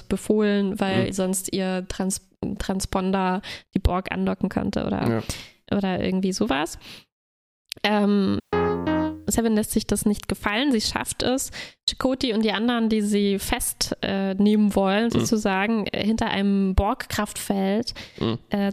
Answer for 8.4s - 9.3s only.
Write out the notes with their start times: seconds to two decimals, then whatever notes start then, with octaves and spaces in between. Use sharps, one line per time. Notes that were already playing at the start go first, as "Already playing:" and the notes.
8.53 F2 G#4
8.69 F2
8.86 F2 D#4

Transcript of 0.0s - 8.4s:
befohlen, weil Mhm. sonst ihr Trans Transponder die Borg andocken könnte oder ja. oder irgendwie sowas. Ähm,